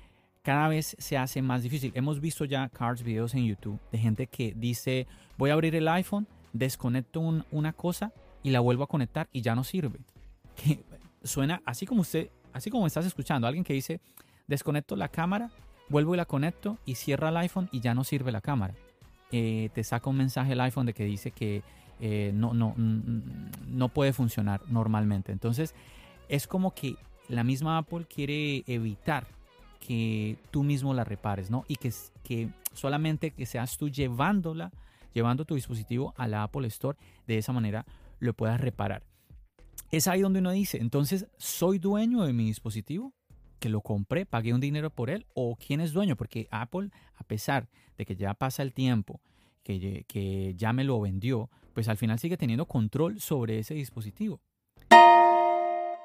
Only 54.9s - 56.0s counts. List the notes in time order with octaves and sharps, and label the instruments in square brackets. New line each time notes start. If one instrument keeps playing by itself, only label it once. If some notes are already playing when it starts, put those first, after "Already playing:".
[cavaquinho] F4 D#5 A#5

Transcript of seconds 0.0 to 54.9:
Cada vez se hace más difícil. Hemos visto ya cards, videos en YouTube de gente que dice, voy a abrir el iPhone, desconecto una cosa y la vuelvo a conectar y ya no sirve. Suena así como usted, así como estás escuchando, alguien que dice, desconecto la cámara, vuelvo y la conecto y cierra el iPhone y ya no sirve la cámara. Eh, te saca un mensaje el iPhone de que dice que eh, no, no, no puede funcionar normalmente. Entonces, es como que la misma Apple quiere evitar que tú mismo la repares, ¿no? Y que, que solamente que seas tú llevándola, llevando tu dispositivo a la Apple Store, de esa manera lo puedas reparar. Es ahí donde uno dice, entonces, ¿soy dueño de mi dispositivo? que lo compré, pagué un dinero por él, o quién es dueño, porque Apple, a pesar de que ya pasa el tiempo, que, que ya me lo vendió, pues al final sigue teniendo control sobre ese dispositivo.